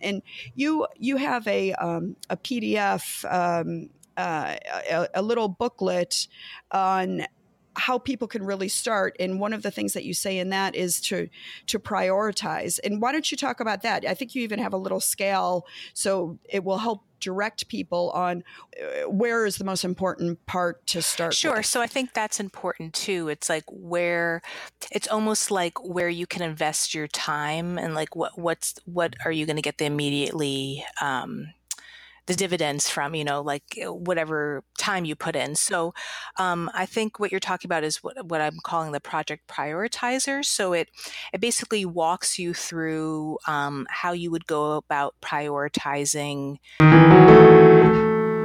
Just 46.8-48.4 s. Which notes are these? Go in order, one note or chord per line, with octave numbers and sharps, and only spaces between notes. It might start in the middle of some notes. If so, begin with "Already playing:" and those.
Already playing: D#3
E3
F#3
A3
A3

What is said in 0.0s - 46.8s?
And you you have a um, a pdf um, uh, a, a little booklet on how people can really start. And one of the things that you say in that is to to prioritize. And why don't you talk about that? I think you even have a little scale so it will help direct people on uh, where is the most important part to start sure with. so i think that's important too it's like where it's almost like where you can invest your time and like what what's what are you going to get the immediately um, the dividends from, you know, like whatever time you put in. So um, I think what you're talking about is what, what I'm calling the project prioritizer. So it it basically walks you through um, how you would go about prioritizing